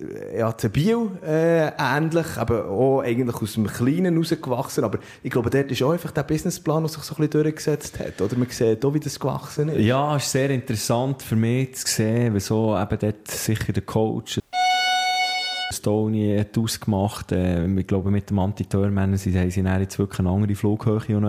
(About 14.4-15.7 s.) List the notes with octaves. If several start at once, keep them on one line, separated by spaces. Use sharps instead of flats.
F#5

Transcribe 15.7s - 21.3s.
Stony hat ausgemacht. Äh, ich glaube, mit dem Anti-Törmänner sie, haben sie jetzt wirklich eine andere Flughöhe noch